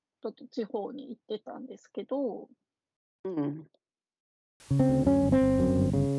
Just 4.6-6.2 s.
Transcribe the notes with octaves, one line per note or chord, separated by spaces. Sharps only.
C#3
C4
D2
F#2 C#4
G1
C4
G1
F#2
G1
C#3